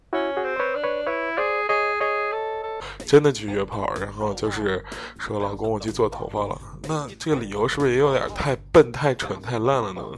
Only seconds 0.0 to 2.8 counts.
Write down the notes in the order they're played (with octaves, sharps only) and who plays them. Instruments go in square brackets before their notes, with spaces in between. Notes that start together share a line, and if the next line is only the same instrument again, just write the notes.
[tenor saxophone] C#4 [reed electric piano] E4 F#4
[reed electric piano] F#4 G#4
[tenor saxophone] C4
[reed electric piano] C5
B4 C#5
[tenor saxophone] D4
[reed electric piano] B4 C#5
[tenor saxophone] E4 [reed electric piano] B4 C#5
[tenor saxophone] G#4 [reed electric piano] C5 D5
[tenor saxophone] G#4 [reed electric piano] C#5 D#5
[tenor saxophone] G#4 [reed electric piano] C#5 D#5
[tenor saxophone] A4
A4